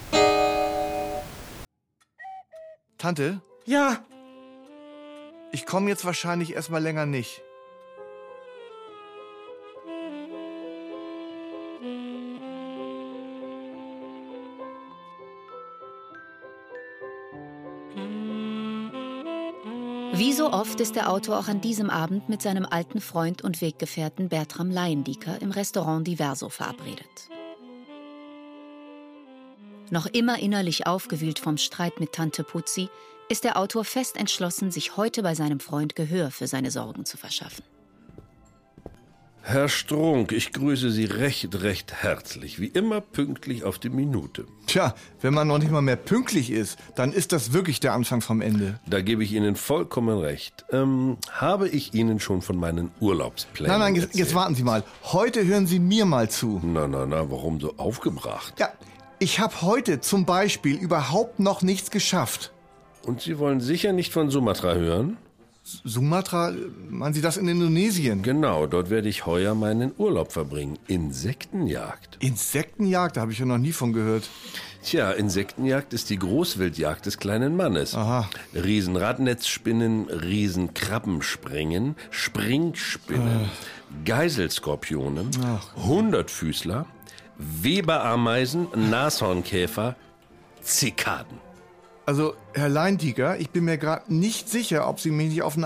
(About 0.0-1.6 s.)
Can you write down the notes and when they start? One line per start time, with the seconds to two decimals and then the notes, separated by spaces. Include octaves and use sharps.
0.13 D#4 G#4 D5 D#5 F#5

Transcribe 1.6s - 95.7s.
Tante, Ja, ich komme jetzt wahrscheinlich erstmal länger nicht. Wie so oft ist der Autor auch an diesem Abend mit seinem alten Freund und Weggefährten Bertram Leyendiecker im Restaurant Diverso verabredet. Noch immer innerlich aufgewühlt vom Streit mit Tante Putzi, ist der Autor fest entschlossen, sich heute bei seinem Freund Gehör für seine Sorgen zu verschaffen. Herr Strunk, ich grüße Sie recht, recht herzlich. Wie immer pünktlich auf die Minute. Tja, wenn man noch nicht mal mehr pünktlich ist, dann ist das wirklich der Anfang vom Ende. Da gebe ich Ihnen vollkommen recht. Ähm, habe ich Ihnen schon von meinen Urlaubsplänen Nein, nein, jetzt, erzählt? jetzt warten Sie mal. Heute hören Sie mir mal zu. Na, na, na, warum so aufgebracht? Ja, ich habe heute zum Beispiel überhaupt noch nichts geschafft. Und Sie wollen sicher nicht von Sumatra hören? Sumatra, meinen Sie das in Indonesien? Genau, dort werde ich heuer meinen Urlaub verbringen. Insektenjagd. Insektenjagd, da habe ich ja noch nie von gehört. Tja, Insektenjagd ist die Großwildjagd des kleinen Mannes. Aha. Riesenradnetzspinnen, Riesenkrabbenspringen, Springspinnen, Geiselskorpione, Hundertfüßler, Weberameisen, Nashornkäfer, Zikaden. Also, Herr Leintiger, ich bin mir gerade nicht sicher, ob Sie mich nicht auf den